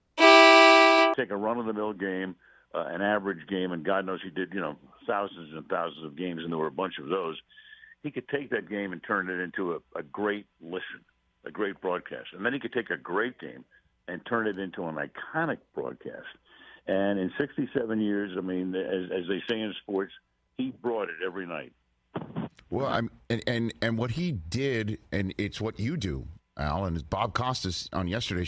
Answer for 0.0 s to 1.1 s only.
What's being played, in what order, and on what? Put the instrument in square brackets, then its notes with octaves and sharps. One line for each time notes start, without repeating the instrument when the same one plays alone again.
[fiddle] E4 G4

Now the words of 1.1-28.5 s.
take a run of the mill game, uh, an average game, and God knows he did, you know, thousands and thousands of games, and there were a bunch of those. He could take that game and turn it into a, a great listen, a great broadcast, and then he could take a great game and turn it into an iconic broadcast. And in 67 years, I mean, as, as they say in sports, he brought it every night. Well, I'm and, and and what he did, and it's what you do, Al, and Bob Costas on yesterday's